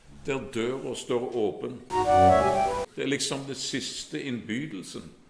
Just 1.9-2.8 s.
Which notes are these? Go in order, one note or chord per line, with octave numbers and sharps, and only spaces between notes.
G#2 F#4 A#5
F#2 D5 F#5
D2 C#5 E5
B2 G3 G4 E5 G#5
G5
B4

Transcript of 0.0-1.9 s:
Der døra står åpen.